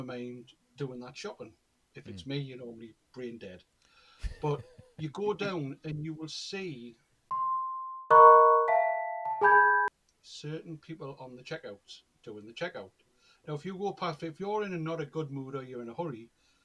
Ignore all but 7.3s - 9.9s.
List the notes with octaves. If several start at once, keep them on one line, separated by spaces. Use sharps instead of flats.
C6
A#4 D#5 A#5 B5 C#6 F#6
E5 F5 A5 B6
A5
G#4 G#5 B5 G6 G#6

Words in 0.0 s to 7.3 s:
of mind doing that shopping. If it's me, you're normally brain dead. But you go down and you will see